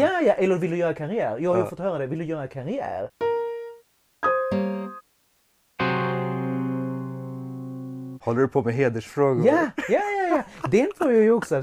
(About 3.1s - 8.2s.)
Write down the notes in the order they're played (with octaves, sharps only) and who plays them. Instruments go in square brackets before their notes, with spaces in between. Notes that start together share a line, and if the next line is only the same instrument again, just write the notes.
[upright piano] A#4
[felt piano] C5 D#6 G#6
[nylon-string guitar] G3 A#3 C#5
[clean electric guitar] C3 F#3 C4 F#4 G#4 C5